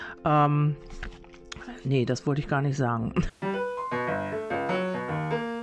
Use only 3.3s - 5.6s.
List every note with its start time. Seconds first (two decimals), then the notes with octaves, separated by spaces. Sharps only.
3.42 G3
3.53 B4
3.77 C6
3.91 B2
4.07 G1
4.32 A3
4.50 C#2
4.69 F#3
4.94 B2
5.08 D#2
5.31 A#3